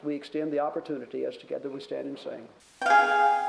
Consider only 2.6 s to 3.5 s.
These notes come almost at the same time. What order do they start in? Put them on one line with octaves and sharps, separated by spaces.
G5 F5 G#4